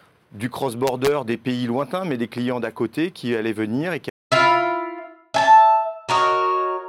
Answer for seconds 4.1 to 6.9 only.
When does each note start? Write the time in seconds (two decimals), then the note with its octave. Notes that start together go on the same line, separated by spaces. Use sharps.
4.32 E4 F4 F5
5.34 E5 G#5 A5
6.09 F#4 A#4 C#5 D#5